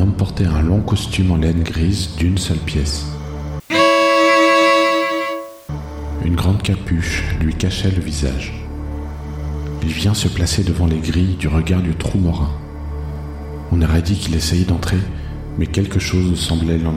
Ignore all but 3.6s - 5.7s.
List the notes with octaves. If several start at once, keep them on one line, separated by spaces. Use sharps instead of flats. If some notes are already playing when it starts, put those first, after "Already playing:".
E4 C#5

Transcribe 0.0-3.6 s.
homme portait un long costume en laine grise d'une seule pièce.